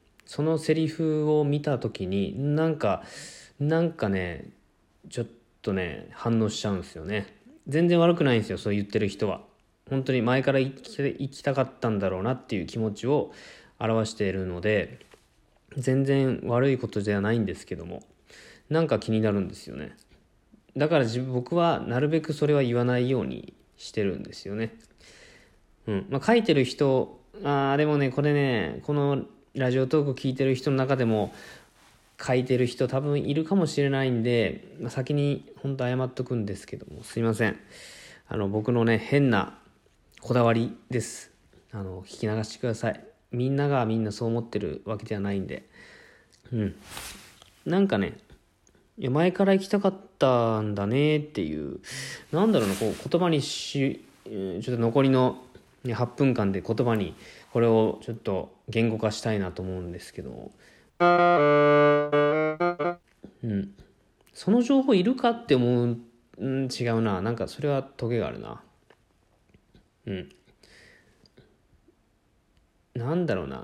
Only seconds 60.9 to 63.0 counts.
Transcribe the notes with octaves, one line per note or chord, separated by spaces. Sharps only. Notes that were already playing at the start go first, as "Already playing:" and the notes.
F3
F3
D3
D3
D#3
F3
D3
F3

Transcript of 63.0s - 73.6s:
うん。その情報いるかって思う、うん、違うな。なんかそれはトゲがあるな。うん。なんだろうな。